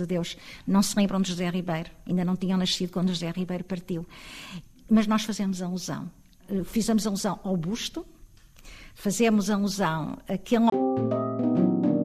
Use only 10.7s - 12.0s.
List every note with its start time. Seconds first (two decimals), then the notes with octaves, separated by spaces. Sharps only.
10.72 C4 G4
10.97 A#2 A3
11.11 D#5 E5
11.39 B3 D#4
11.55 E3 F#3 C#4 E4
11.83 D#3 A#3 D4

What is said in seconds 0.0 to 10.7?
a Deus, não se lembram de José Ribeiro. Ainda não tinham nascido quando José Ribeiro partiu. Mas nós fazemos alusão. Eh, fizemos alusão ao busto, fazemos alusão àquele